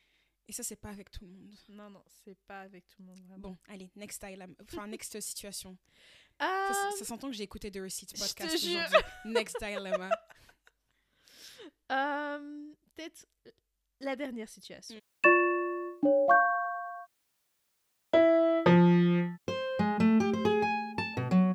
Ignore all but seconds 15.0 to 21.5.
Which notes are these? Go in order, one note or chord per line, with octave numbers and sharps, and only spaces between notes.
F4 D5 C#6 A6 E7
D4 C#5
F5 C#6 G6
E4
F3
C5
G#3
A3
G4
C5
G#4
G#5
A5
B2
F#3